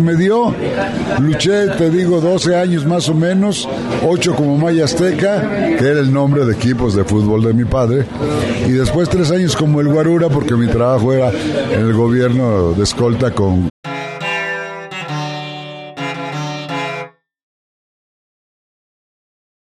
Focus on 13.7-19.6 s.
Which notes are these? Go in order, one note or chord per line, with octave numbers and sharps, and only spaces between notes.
C#3 E3
E3 G3
F#3
E3
D3 F#3
C#3 E3
C#3 E3
D3 F#3
C#3 E3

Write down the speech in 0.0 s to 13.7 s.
me dio. Luché te digo 12 años más o menos 8 como Maya Azteca que era el nombre de equipos de fútbol de mi padre. Y después 3 años como el Guarura porque mi trabajo era en el gobierno de escolta con,